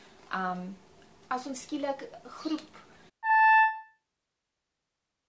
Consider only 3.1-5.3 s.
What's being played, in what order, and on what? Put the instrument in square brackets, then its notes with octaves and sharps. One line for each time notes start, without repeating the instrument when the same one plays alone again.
[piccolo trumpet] A5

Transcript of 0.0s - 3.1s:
Um as ons skielik groep